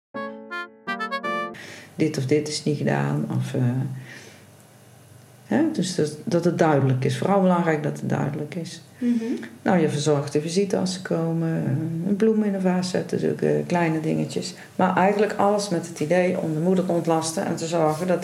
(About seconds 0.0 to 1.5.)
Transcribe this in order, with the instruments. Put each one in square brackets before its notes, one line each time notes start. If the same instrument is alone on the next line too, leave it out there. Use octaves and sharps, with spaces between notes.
[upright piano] A3 C#4 [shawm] C#5
[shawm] F4
[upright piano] G3 A#3 [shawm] G4
[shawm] A4
C#5
[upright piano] F3 A3 [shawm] D5